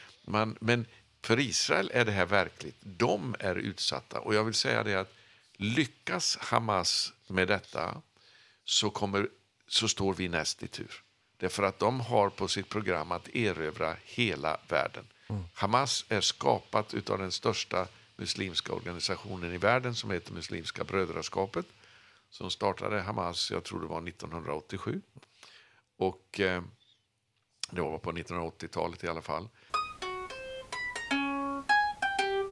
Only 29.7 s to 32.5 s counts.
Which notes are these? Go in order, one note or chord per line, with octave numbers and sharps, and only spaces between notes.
D#6
F#4
C5
B5
A#5
C#4
G#5
G5
G4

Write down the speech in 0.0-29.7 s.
man, men för Israel är det här verkligt. De är utsatta. Och jag vill säga det att lyckas Hamas med detta så, kommer, så står vi näst i tur. Därför att de har på sitt program att erövra hela världen. Mm. Hamas är skapat utav den största muslimska organisationen i världen som heter Muslimska brödraskapet som startade Hamas, jag tror det var 1987. Och eh, det var på 1980-talet i alla fall.